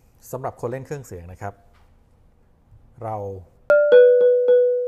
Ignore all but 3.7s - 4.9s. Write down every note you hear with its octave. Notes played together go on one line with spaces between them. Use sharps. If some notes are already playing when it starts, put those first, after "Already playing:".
Already playing: D5 F6
B4
B4
B4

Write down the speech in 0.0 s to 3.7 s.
สำหรับคนเล่นเครื่องเสียงนะครับเรา